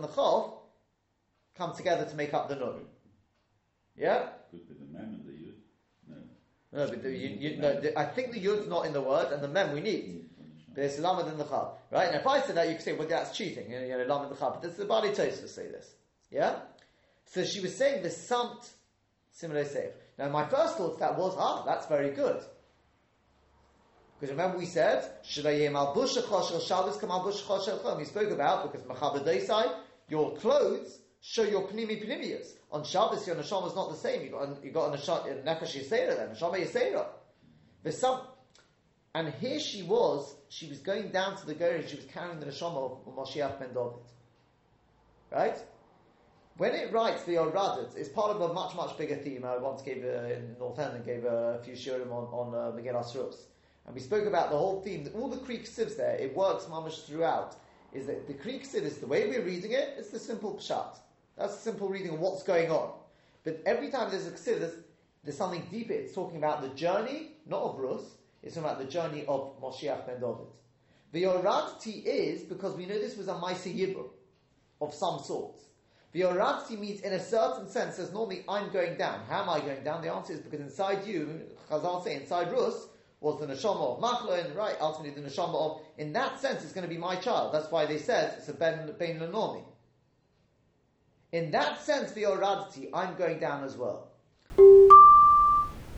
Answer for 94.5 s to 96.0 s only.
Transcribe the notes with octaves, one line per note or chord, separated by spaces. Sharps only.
G4
D6